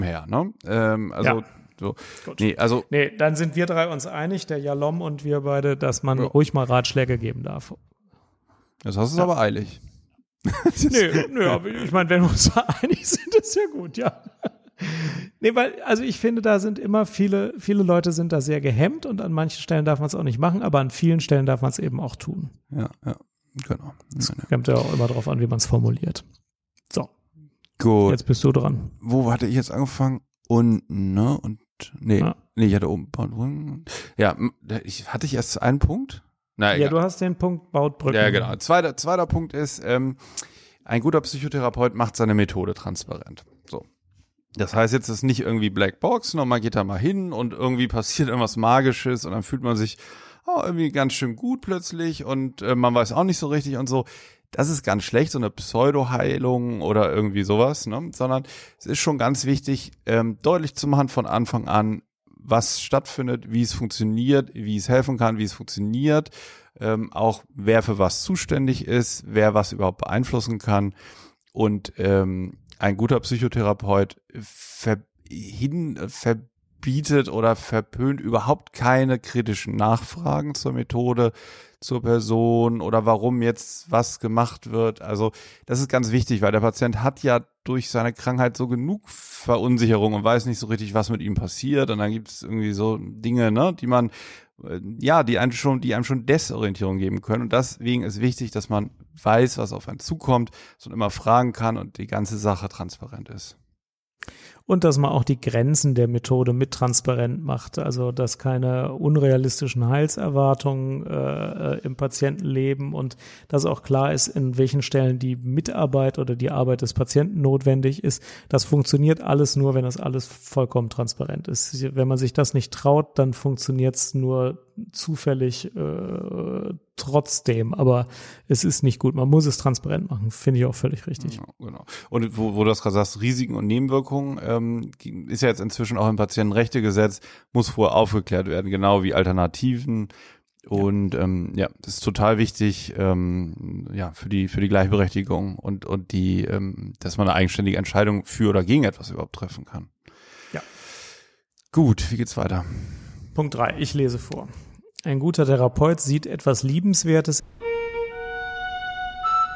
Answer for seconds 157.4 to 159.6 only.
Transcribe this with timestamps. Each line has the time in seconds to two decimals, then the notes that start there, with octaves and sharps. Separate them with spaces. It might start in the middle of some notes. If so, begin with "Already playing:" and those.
157.62 A#4
158.16 F#5
159.24 E6